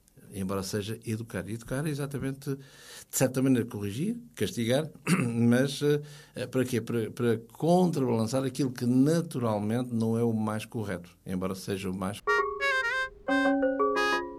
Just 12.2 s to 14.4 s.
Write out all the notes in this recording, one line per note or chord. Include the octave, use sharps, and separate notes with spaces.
G#4 A#4
G4
C#5
C5
A#4
C5
C#4 C5 C#5
C#4 C#5
C5
G#4
F4 G#4
F4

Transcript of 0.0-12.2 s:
Embora seja educar. Educar é exatamente, de certa maneira, corrigir, castigar, mas uh, para quê? Para, para contrabalançar aquilo que naturalmente não é o mais correto, embora seja o mais